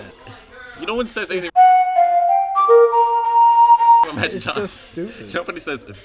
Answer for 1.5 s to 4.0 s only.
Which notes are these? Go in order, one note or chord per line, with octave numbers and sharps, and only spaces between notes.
F#5
F5
G5
D6
A#4
A#5
A#5
A#5